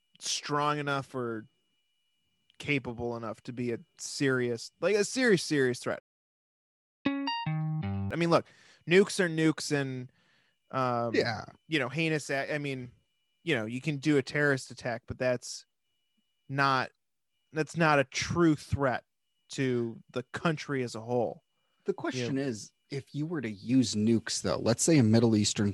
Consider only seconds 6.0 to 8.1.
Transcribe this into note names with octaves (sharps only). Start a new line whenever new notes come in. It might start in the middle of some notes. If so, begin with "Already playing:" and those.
C#4
A#5
D#3
G2